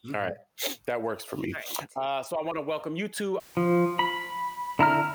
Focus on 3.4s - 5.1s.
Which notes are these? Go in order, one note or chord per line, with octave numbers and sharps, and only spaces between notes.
F3
B5
D3 E4 A#5 F6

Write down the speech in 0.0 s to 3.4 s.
Mm-hmm. All right, that works for me. Uh, so I want to welcome you two.